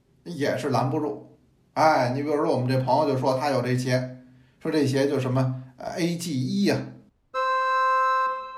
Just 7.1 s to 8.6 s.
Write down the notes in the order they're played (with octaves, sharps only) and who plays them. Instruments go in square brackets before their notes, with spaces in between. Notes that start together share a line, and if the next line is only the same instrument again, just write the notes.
[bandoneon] C5 E6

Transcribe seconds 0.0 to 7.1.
也是拦不住。哎，你比如说我们这朋友就说他有这鞋，说这鞋就什么呃 A G 一呀，